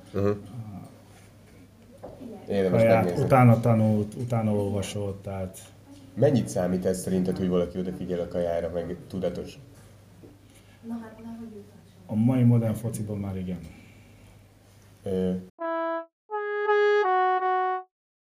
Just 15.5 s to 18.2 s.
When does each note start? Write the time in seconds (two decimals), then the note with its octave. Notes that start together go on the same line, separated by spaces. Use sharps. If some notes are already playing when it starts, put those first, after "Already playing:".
15.61 E4
16.31 G#4
16.67 G#4
17.04 F#4
17.40 F#4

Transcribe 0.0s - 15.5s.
Uh-huh. Érdemes saját, utána tanult, utána olvasott, tehát Mennyit számít ez szerinted, hogy valaki odafigyel a kajára, meg tudatos? a mai modern fociban már igen. Ö,